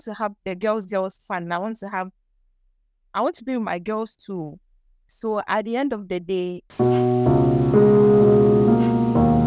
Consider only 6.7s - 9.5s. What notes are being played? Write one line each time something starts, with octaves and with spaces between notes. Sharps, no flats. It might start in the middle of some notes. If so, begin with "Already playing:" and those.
B2
C#2
G#3
B2
A#3
D#2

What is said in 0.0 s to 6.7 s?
to have the girls girls fun. I want to have i want to be with my girls too. So at the end of the day